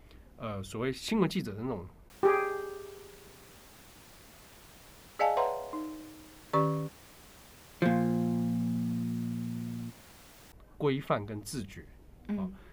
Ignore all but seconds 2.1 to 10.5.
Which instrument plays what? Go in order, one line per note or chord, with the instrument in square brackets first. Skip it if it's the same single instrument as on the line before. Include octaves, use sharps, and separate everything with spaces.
[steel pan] G4 G#4
[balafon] G#4 D5 D#5 F5 G#5 A5
B4 C#5 E5 F#5 A#5 C6
D#4
D#3 C#4 G4 D5 C#6
[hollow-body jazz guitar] A#2 F3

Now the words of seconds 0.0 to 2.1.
呃，所谓新闻记者的那种